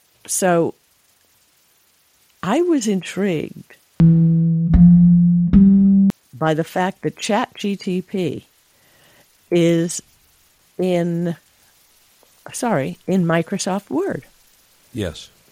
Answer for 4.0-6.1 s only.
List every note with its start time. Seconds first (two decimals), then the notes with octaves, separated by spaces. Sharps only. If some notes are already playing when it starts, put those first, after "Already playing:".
Already playing: E3
4.74 F3
5.53 G3